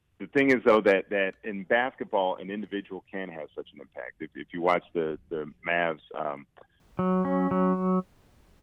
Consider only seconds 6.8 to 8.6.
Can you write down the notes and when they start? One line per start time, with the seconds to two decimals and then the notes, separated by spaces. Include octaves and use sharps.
6.99 F#3
7.25 C#4
7.51 F#3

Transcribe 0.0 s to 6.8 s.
the thing is though that that in basketball an individual can have such an impact. If, if you watch the the Mavs um,